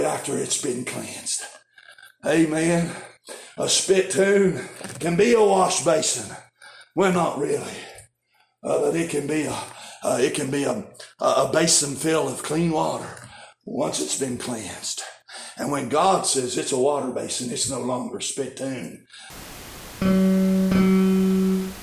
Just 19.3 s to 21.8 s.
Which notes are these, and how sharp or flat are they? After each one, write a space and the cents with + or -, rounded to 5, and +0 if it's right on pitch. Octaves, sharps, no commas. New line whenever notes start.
F#3 +40
F#3 +40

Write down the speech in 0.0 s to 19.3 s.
after it's been cleansed. Amen. A spittoon can be a wash basin. Well, not really, uh, but it can be a uh, it can be a, a basin filled of clean water once it's been cleansed. And when God says it's a water basin, it's no longer a spittoon.